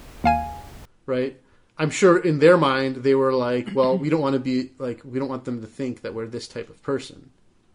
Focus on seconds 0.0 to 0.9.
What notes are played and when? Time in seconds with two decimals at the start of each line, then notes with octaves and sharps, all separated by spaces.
0.24 D#2 F5 G#5 D#7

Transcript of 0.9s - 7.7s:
right? I'm sure in their mind they were like, well, we don't want to be like, we don't want them to think that we're this type of person